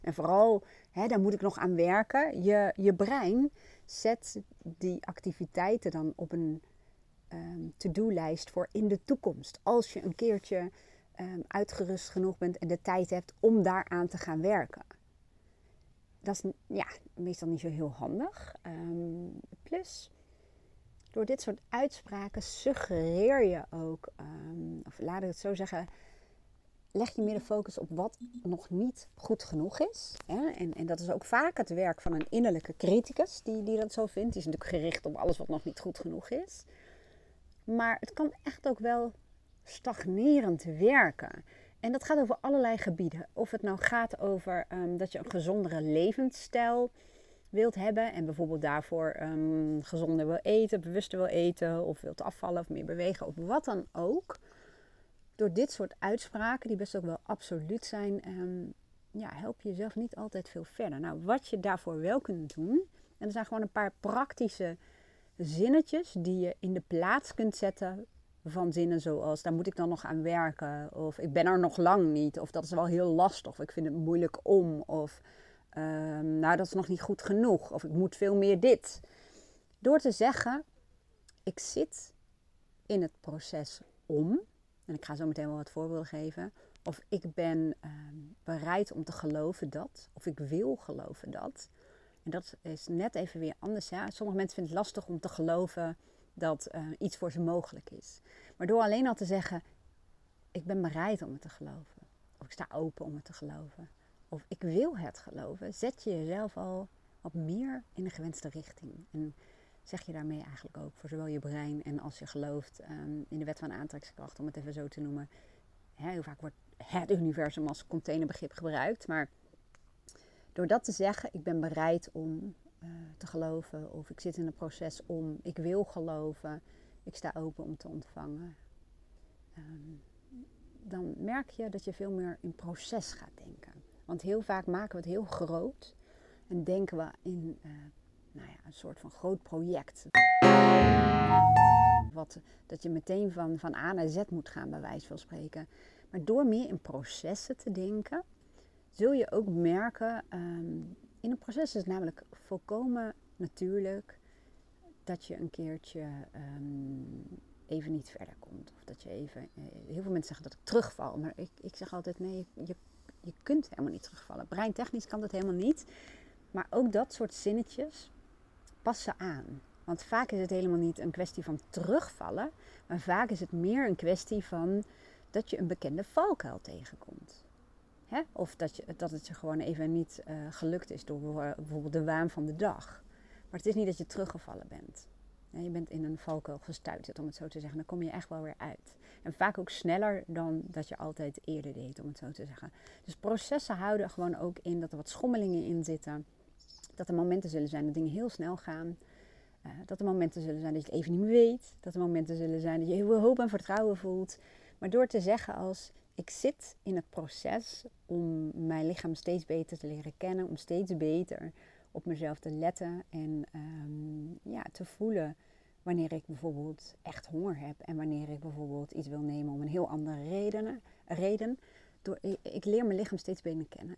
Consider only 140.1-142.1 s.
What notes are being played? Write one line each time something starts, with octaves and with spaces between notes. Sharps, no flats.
F#5 A#6 C7
C3 G#3 F4 C#5 A#5
D#2 A2
F#5 A#5
A5 A#5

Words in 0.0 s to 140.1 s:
En vooral, hè, daar moet ik nog aan werken. Je, je brein zet die activiteiten dan op een um, to-do-lijst voor in de toekomst. Als je een keertje um, uitgerust genoeg bent en de tijd hebt om daaraan te gaan werken. Dat is ja, meestal niet zo heel handig. plus, door dit soort uitspraken suggereer je ook, um, of laat ik het zo zeggen, leg je meer de focus op wat nog niet goed genoeg is. Hè? En, en, dat is ook vaak het werk van een innerlijke criticus die, die dat zo vindt. Die is natuurlijk gericht op alles wat nog niet goed genoeg is. Maar het kan echt ook wel stagnerend werken. En dat gaat over allerlei gebieden. Of het nou gaat over um, dat je een gezondere levensstijl wilt hebben en bijvoorbeeld daarvoor um, gezonder wil eten, bewuster wil eten of wilt afvallen of meer bewegen of wat dan ook. Door dit soort uitspraken, die best ook wel absoluut zijn, um, ja, help je jezelf niet altijd veel verder. Nou, wat je daarvoor wel kunt doen, en er zijn gewoon een paar praktische zinnetjes die je in de plaats kunt zetten van zinnen zoals daar moet ik dan nog aan werken of ik ben er nog lang niet of dat is wel heel lastig of ik vind het moeilijk om of Um, nou, dat is nog niet goed genoeg. Of ik moet veel meer dit. Door te zeggen, ik zit in het proces om. En ik ga zo meteen wel wat voorbeelden geven. Of ik ben um, bereid om te geloven dat. Of ik wil geloven dat. En dat is net even weer anders. Ja. Sommige mensen vinden het lastig om te geloven dat uh, iets voor ze mogelijk is. Maar door alleen al te zeggen, ik ben bereid om het te geloven. Of ik sta open om het te geloven of ik wil het geloven, zet je jezelf al wat meer in de gewenste richting. En zeg je daarmee eigenlijk ook voor zowel je brein en als je gelooft um, in de wet van aantrekkingskracht, om het even zo te noemen. Hè, heel vaak wordt het universum als containerbegrip gebruikt, maar door dat te zeggen, ik ben bereid om uh, te geloven, of ik zit in een proces om, ik wil geloven, ik sta open om te ontvangen. Um, dan merk je dat je veel meer in proces gaat denken. Want heel vaak maken we het heel groot en denken we in uh, nou ja, een soort van groot project.